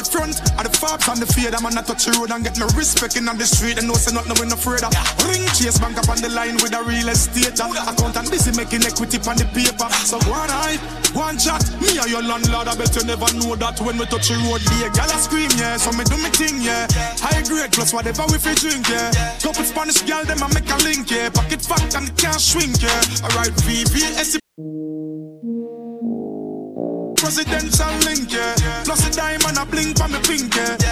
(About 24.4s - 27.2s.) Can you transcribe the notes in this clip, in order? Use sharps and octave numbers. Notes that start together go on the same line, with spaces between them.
D#3
A#3
G#1
A#1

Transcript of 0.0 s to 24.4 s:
front, are the fobs and the fader. Man, I touch the road and get no respect in on the street. And know say nothing when afraid of. Ring chase bank up on the line with a real estate. Accountant busy making equity on the paper. So one eye, one chat. Me or your landlord, I bet you never know that when we touch the road, be a gal a scream, yeah. So me do me thing, yeah. High grade plus whatever we fi drink, yeah. Couple Spanish gal, them I make a link, yeah. Pocket fat and can't shrink, yeah. Alright, VVS